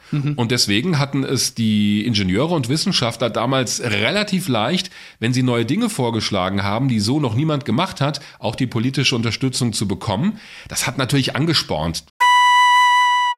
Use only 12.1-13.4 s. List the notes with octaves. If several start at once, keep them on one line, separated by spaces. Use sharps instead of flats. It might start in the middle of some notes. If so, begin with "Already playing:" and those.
B5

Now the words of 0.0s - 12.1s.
Mhm. Und deswegen hatten es die Ingenieure und Wissenschaftler damals relativ leicht, wenn sie neue Dinge vorgeschlagen haben, die so noch niemand gemacht hat, auch die politische Unterstützung zu bekommen. Das hat natürlich angespornt.